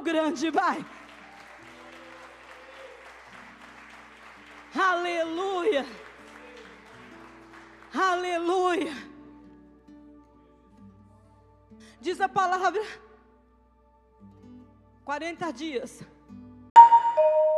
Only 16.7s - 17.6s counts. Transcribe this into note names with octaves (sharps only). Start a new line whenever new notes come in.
A#5
D#5